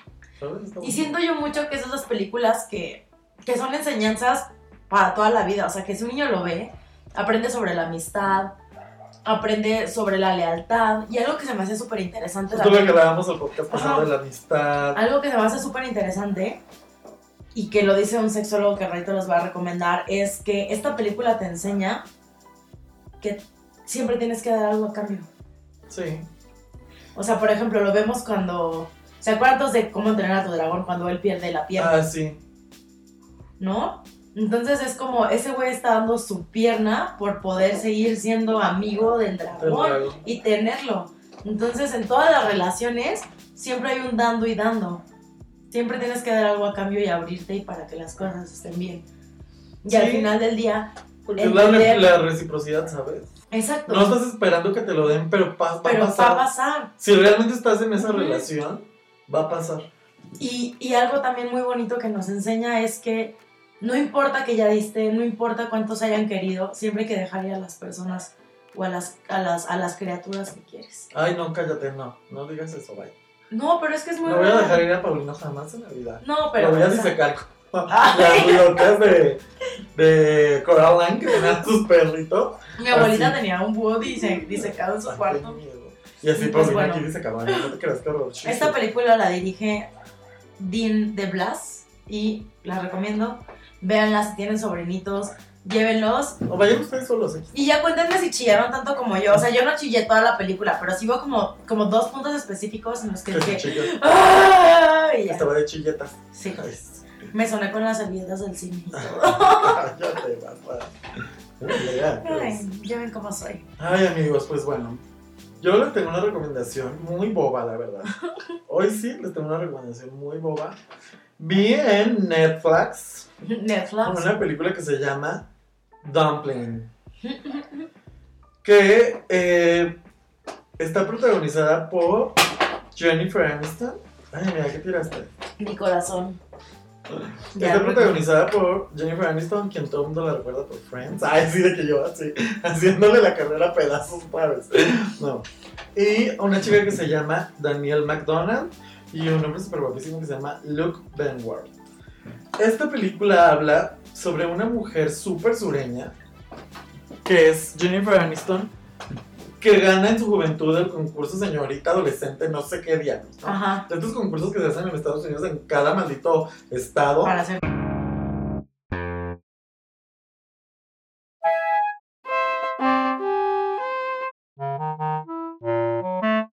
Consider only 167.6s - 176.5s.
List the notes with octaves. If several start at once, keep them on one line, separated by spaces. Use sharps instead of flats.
C#2 F#2 D#3
F2
E5 G#5
C5 E5
C4 D5
G4 G#5
C5
C#3
D#3
D#3
E4
A#2
F#3
A3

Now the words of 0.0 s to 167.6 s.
¿Sabes? Está Y bonito. siento yo mucho que esas las películas que, que son enseñanzas para toda la vida. O sea, que si un niño lo ve, aprende sobre la amistad, aprende sobre la lealtad. Y algo que se me hace súper interesante Justo lo que hablábamos el podcast pasado de la amistad. Algo que se me hace súper interesante y que lo dice un sexólogo que Rayito les va a recomendar es que esta película te enseña que siempre tienes que dar algo a cambio. Sí. O sea, por ejemplo, lo vemos cuando... ¿Se acuerdan de cómo entrenar a tu dragón cuando él pierde la pierna? Ah, sí. ¿No? Entonces es como ese güey está dando su pierna por poder seguir siendo amigo del El dragón y tenerlo. Entonces en todas las relaciones siempre hay un dando y dando. Siempre tienes que dar algo a cambio y abrirte y para que las cosas estén bien. Y al final del día, Porque es la, reciprocidad, ¿sabes? exacto. No estás esperando que te lo den, pero pa- va pero a pasar. va a pasar. Si realmente estás en esa relación, va a pasar. Y, y algo también muy bonito que nos enseña es que no importa que ya diste, no importa cuántos hayan querido, siempre hay que dejar ir a las personas o a las, a las, a las criaturas que quieres. Ay, no, cállate, no. No digas eso, vaya. No, pero es que es muy No voy a dejar ir a Paulino jamás en la vida. No, pero. lo voy a disecar las locas de, de Coraline que tenían sus perritos. mi abuelita así. tenía un búho dise- disecado en su Ay, cuarto. Y así pues Paulino bueno. aquí. No te creas que horror. Esta película la dirige Dean de Blas y la recomiendo. Véanla si tienen sobrinitos, llévenlos. O vayan ustedes solos, ¿eh? Y ya cuéntenme si chillaron tanto como yo. O sea, yo no chillé toda la película, pero sí hubo como, como dos puntos específicos en los que dije. ¡Ah! Y ya. estaba de chilletas. Sí, Ay, me soné con las servilletas del cine y todo. Cállate, papá. Andrea, pues. Ay, ya ven cómo soy. Ay, amigos, pues bueno. Yo les tengo una recomendación muy boba, la verdad. Hoy sí les tengo una recomendación muy boba. Vi en Netflix Netflix. una película que se llama Dumpling. Que eh, está protagonizada por Jennifer Aniston. Ay, mira, ¿qué tiraste? Mi corazón. Está protagonizada por Jennifer Aniston, quien todo el mundo la recuerda por Friends. Ay, sí, de que yo así, haciéndole la carrera a pedazos, ¿sabes? No. Y una chica que se llama Danielle McDonald y un hombre súper guapísimo que se llama Luke Benward. Esta película habla sobre una mujer súper sureña, que es Jennifer Aniston, que gana en su juventud el concurso señorita adolescente, no sé qué. Ajá. De estos concursos que se hacen en Estados Unidos en cada maldito estado Para hacer